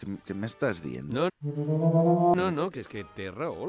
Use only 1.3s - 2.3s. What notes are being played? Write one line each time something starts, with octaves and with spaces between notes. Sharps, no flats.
D3
D3
D#3
E3
E3
F3
F3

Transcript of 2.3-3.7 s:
no, no, que és que té raó